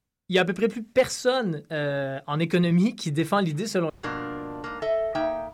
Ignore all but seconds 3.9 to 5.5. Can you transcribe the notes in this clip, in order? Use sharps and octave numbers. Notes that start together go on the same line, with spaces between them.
G2 B2 F3 A#3 D4
G#2 A#3
A4 D#5 E5
A#3 D#4 E5 G5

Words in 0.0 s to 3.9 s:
il y a à peu près plus personne euh, en économie qui défend l'idée selon